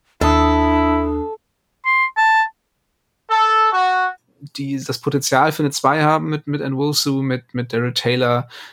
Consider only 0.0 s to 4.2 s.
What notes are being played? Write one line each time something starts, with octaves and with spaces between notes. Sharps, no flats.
D#2 D4 E4 A4 D#6
C6
A5
A4
F#4